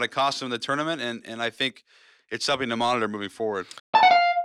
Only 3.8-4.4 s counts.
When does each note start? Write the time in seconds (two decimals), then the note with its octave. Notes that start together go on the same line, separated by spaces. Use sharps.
3.95 A5
4.03 F#5
4.11 F5